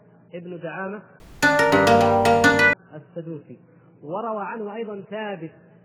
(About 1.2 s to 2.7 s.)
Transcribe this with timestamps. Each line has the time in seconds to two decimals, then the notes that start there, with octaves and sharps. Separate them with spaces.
1.42 D4
1.59 A#4
1.72 G2
1.87 A#3
2.01 G3
2.25 A#3
2.44 D4
2.59 B4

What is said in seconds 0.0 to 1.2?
ابن دعامة